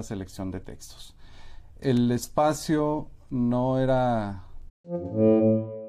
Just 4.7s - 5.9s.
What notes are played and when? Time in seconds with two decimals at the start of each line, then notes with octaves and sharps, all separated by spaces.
4.87 F3
4.97 F#2
5.08 A2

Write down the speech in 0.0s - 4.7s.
selección de textos. El espacio no era